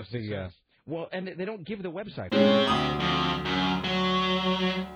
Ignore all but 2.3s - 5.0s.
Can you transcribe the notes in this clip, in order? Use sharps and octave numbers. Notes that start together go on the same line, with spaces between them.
A2 G#3 C4 C#4 G4
D2 D#6
F2
F#2
F#3